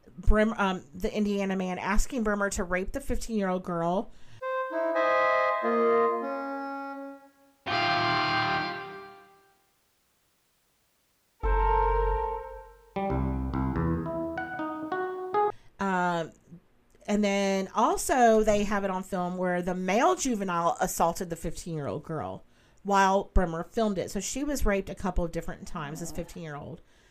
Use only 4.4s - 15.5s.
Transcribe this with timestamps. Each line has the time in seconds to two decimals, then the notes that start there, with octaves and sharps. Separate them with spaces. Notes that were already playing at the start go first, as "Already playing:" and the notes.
4.42 C5
4.71 D#4 E4
4.95 C5 D#5 E5 G#5
5.63 A#3 F4 D#5
6.22 C#4
7.68 D#3 F4 G4 F5 G5
11.43 F#1 A4 A#4 C5
12.96 G3
13.10 C2
13.54 C2
13.76 E2
14.06 E4
14.38 F#5
14.59 D#4
14.92 F#4
15.34 G#4